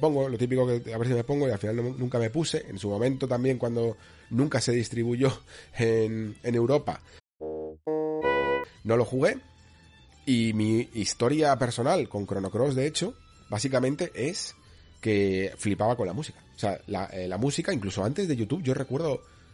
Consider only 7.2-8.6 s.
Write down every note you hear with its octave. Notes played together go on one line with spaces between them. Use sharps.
D#2
D#3
C#2 B4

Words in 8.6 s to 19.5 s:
no lo jugué. Y mi historia personal con Chrono Cross, de hecho, básicamente es que flipaba con la música. O sea, la, eh, la música, incluso antes de YouTube, yo recuerdo